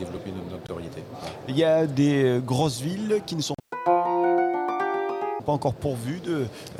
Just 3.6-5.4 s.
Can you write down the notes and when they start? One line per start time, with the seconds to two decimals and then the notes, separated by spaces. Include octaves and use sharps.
3.72 B4
3.86 F3
4.05 A#5
4.23 F#5
4.38 F#5
4.53 D4
4.68 D6
4.80 G4
4.94 G4
5.09 D#6
5.21 G#4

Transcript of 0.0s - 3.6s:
développer notre notoriété. Il y a des grosses villes qui ne sont